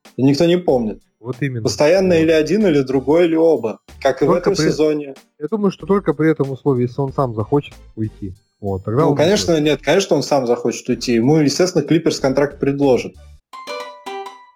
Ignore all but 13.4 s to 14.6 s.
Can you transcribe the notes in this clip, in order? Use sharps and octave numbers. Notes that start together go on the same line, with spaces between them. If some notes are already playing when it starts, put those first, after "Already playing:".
C6
B4 D5
B5
G4 B5
B5